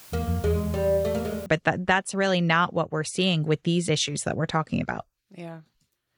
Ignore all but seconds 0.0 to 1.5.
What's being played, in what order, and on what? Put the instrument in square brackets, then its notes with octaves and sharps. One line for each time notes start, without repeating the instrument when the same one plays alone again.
[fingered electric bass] E2 [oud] A#3
[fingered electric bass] F2
[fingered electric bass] E2 [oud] G#3
[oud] G3
A3
A#3
G#3